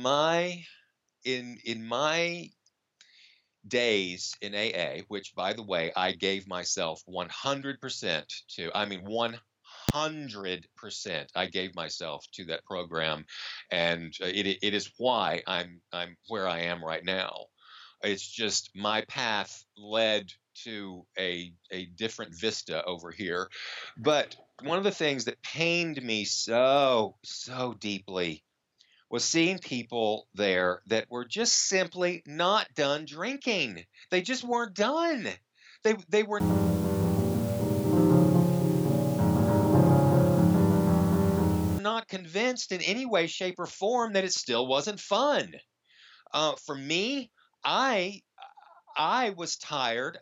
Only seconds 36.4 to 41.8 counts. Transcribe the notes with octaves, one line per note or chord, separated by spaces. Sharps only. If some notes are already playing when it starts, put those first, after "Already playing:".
Already playing: F2 G#2
G2
G2
G2
F2 G#2
G2 A#2
G2 A#2
G#2 C3
C3 D#3
F3
C3 D#3
C#3 F3
C3 D#3
C#3 F3
C3 D#3
A#2 C#3
F2 G#2
G2 A#2
G#2 C3
C3 D#3
C#3 F3
C#3 F3
C#3 F3
F2 G#2
G2
G2
F2
G2
F2 G#2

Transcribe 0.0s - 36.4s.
my in in my days in AA which by the way I gave myself 100% to I mean 100 hundred percent I gave myself to that program, and uh, it, it is why I'm I'm where I am right now. It's just my path led to a a different vista over here, but one of the things that pained me so so deeply was seeing people there that were just simply not done drinking. They just weren't done they they were